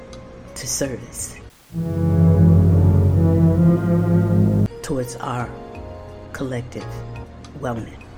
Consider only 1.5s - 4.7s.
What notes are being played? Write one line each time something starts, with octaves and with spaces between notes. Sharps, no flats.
G#1 F#2 C#3 E3
D3
E3
G#1 G#2 F3